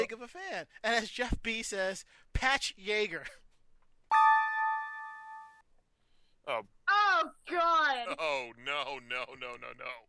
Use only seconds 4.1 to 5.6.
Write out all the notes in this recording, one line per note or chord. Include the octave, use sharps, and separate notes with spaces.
A5 D6 D#6 A6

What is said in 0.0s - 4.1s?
big of a fan. And as Jeff B says, Patch Yeager.